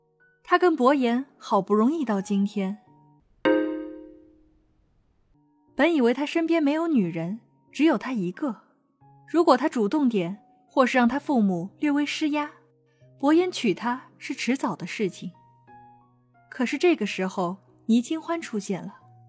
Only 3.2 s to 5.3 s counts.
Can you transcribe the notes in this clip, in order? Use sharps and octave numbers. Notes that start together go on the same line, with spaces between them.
D#4 F4 G#4 C5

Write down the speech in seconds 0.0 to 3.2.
：“他跟伯言好不容易到今天，